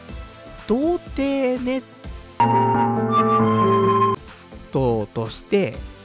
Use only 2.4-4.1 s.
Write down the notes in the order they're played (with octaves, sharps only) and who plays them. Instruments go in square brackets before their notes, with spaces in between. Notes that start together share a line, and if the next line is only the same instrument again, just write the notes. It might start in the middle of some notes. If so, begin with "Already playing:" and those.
Already playing: [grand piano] A#2 A3 C4 [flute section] A#5
[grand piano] G4
A#2
A3
[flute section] D6
[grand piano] A3
[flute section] D6
[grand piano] A2 [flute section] C6
[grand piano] G3
G3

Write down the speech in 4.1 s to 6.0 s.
トとして